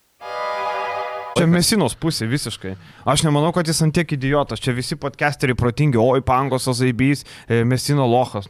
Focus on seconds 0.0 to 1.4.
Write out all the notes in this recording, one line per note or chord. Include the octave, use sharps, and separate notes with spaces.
G4 B4 D5 D#5 F5 G#5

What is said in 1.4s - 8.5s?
čia laikas. mesinos pusė visiškai. Aš nemanau, kad jis antiek idiotas. Čia visi podcasteriai protingi, oi, pangosas, aibys, e, mesino lochas.